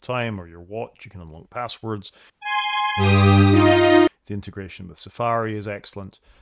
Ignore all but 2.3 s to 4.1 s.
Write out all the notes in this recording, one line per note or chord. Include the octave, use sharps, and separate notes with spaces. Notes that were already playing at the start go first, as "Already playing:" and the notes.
G#5 C6
G2 G4 D#6
D#4 F4 D#5